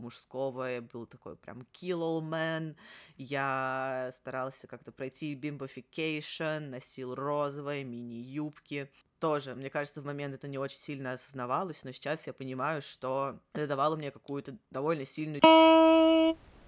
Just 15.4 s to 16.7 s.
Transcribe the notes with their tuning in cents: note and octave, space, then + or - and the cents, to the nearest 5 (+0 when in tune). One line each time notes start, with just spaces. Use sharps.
E4 -35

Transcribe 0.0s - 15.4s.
мужского, я был такой прям kill all men, я старался как-то пройти bimbofication, носил розовые мини-юбки, тоже, мне кажется, в момент это не очень сильно осознавалось, но сейчас я понимаю, что это давало мне какую-то довольно сильную